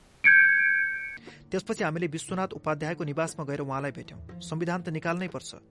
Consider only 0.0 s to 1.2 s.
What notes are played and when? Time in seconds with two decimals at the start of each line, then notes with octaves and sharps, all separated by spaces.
0.24 G6 G#6 C#7 D7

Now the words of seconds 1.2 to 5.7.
त्यसपछि हामीले विश्वनाथ उपाध्यायको निवासमा गएर उहाँलाई भेट्यौं। संविधान त निकाल्नै पर्छ।